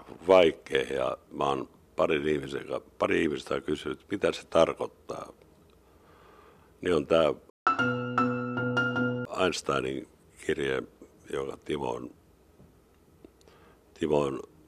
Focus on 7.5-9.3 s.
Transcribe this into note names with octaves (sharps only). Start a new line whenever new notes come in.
E6
B2 F6
B2 E6
B2 F6
F6
B2 F6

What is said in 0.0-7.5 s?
vaikea ja mä oon pari, ihmisen, pari ihmistä kysynyt, mitä se tarkoittaa, niin on tämä